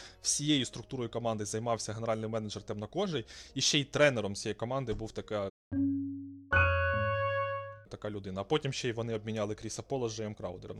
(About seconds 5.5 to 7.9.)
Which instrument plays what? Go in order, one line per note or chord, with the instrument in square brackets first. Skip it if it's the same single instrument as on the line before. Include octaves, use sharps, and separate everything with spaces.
[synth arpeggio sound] G2 C#4
[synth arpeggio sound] F2 D#6 F6 [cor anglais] C#5 [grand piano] F#6 D#7
[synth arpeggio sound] G#2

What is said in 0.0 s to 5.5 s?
всією структурою команди займався генеральний менеджер темнокожий, і ще й тренером цієї команди був така